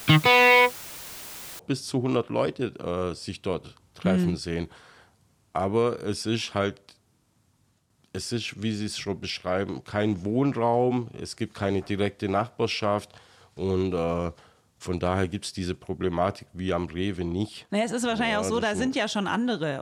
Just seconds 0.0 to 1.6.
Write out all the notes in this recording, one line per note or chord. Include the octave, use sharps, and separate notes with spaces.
D#3
B3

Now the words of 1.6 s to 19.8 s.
bis zu 100 Leute äh, sich dort treffen mhm. sehen. Aber es ist halt es ist, wie Sie es schon beschreiben, kein Wohnraum, es gibt keine direkte Nachbarschaft und äh, von daher gibt es diese Problematik wie am Rewe nicht. Naja, es ist wahrscheinlich ja, auch so, da sind ja schon andere,